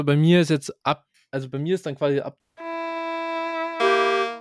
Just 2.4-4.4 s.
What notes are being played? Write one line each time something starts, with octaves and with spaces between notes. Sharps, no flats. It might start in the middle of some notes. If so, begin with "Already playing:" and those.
E4
A#3 G4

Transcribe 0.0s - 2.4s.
bei mir ist jetzt ab also bei mir ist dann quasi ab